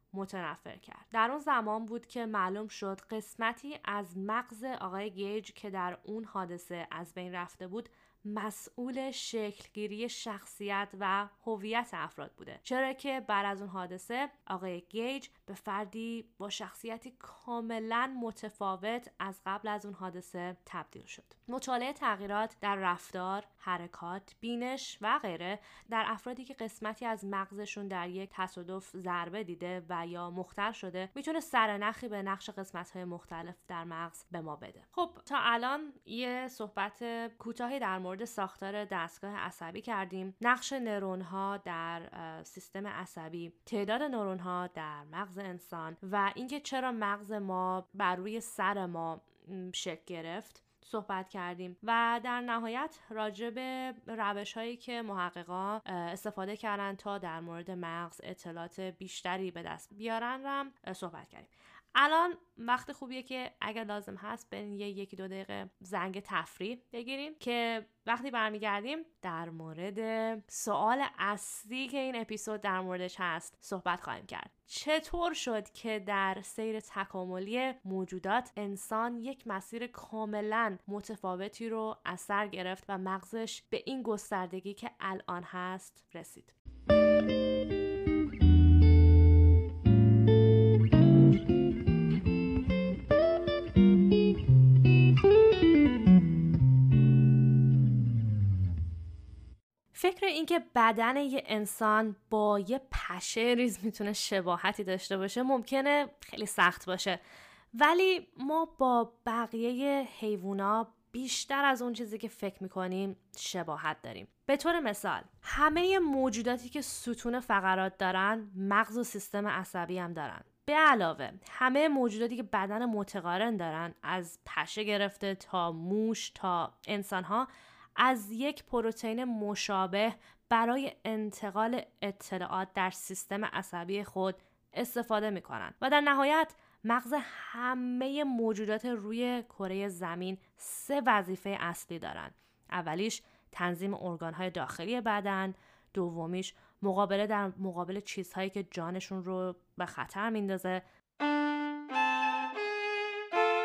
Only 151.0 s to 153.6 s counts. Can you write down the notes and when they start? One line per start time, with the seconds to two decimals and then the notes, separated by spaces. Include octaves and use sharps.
151.20 D4
151.89 C4 A5
152.55 G#4
153.32 F4 A4